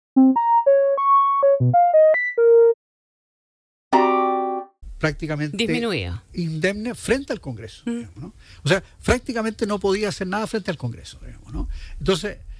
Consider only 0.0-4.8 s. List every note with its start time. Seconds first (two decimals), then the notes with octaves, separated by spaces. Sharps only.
0.16 C4
0.36 A#5
0.66 C#5
0.98 C#6
1.43 C#5
1.60 B2
1.74 F5
1.94 D#5
2.14 B6
2.38 A#4
3.92 C4 F#4 G4 D5 A#5